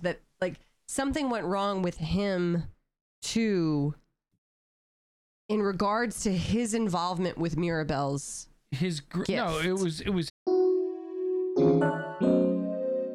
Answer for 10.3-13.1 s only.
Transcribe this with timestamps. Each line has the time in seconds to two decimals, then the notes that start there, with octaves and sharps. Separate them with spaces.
10.47 E4 F#4
11.56 D#3 E3 C4 C#4 F4 G#4
11.81 C#5 D5 E5 A5 F#6
12.21 F#3 A3 B3 C#4 C5 D#5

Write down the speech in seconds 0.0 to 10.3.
that like something went wrong with him too in regards to his involvement with Mirabel's his gr- no, it was it was